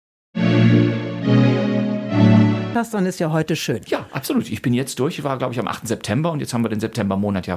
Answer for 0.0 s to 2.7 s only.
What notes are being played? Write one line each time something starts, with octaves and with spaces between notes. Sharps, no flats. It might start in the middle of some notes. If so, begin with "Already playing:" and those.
A#2 F3 A3 D4 C#5
B2 G#3 C#4 D#5
A2 F#3 A3 D4 E5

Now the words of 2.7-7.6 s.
hast, dann ist ja heute schön. Ja, absolut. Ich bin jetzt durch. Ich war, glaube ich, am 8. September und jetzt haben wir den Septembermonat ja